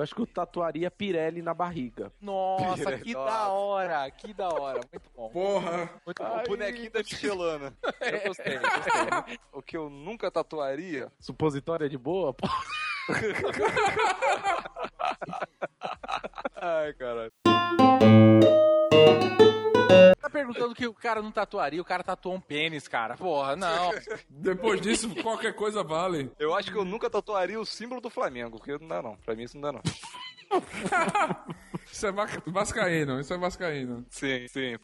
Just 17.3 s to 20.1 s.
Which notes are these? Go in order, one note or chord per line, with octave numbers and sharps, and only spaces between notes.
F4
C4
A2
D#5
D#3
F#4
F#4
A4
B4
F#3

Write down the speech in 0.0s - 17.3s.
acho que eu tatuaria Pirelli na barriga. Nossa, que da hora, que da hora. Muito bom. Porra! Muito bom. O bonequinho da Michelana. Eu gostei, eu gostei. o que eu nunca tatuaria. Supositória de boa? Pô. Ai, caralho.